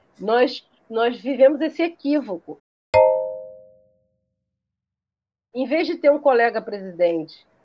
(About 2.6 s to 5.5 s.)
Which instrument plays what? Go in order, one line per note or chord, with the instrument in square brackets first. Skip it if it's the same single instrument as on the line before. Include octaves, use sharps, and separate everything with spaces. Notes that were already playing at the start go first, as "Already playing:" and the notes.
[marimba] C5 D#5 A5 A#5